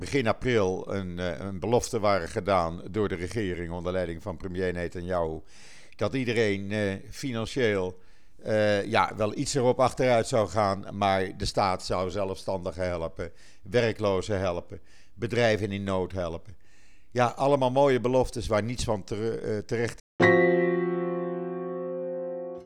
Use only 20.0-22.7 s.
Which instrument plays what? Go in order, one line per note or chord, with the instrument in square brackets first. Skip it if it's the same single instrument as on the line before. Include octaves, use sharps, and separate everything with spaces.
[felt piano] F3 C4 F#4 A#6 B6